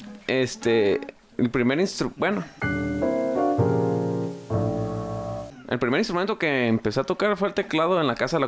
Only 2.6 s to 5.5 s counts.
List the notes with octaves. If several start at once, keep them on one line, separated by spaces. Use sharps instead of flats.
D#1 D3 D6 F#6 C7
A#3 C4 E4 C5
D4 F#4 A#4 D5 F5
A#2 C#3 F3 G4 G#4 A#4
A#1 A2